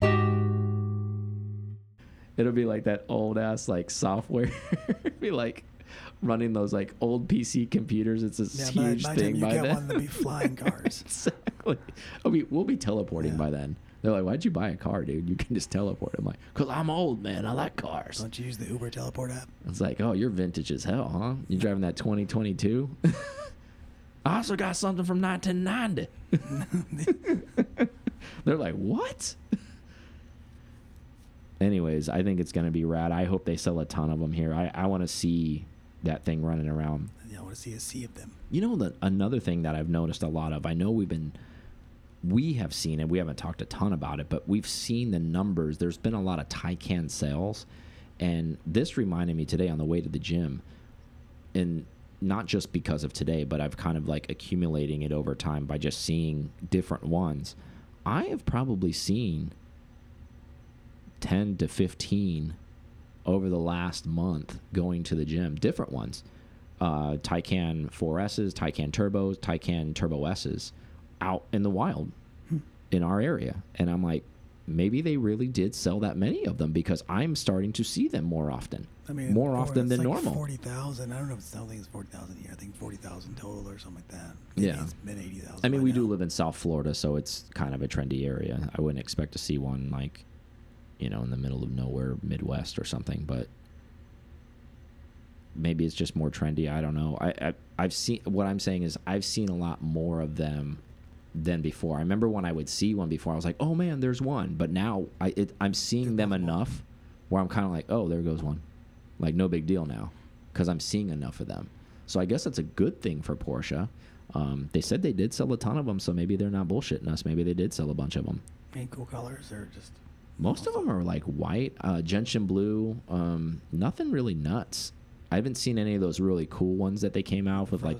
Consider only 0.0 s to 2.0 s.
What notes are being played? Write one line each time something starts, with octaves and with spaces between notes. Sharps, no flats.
G#2 F#4 G4 D#5